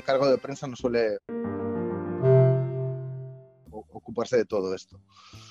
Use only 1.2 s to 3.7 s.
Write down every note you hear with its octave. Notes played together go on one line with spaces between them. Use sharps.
A#3
G2
A#3
F3
G2
F3
C3 F3
F3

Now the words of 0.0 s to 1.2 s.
encargo de prensa no suele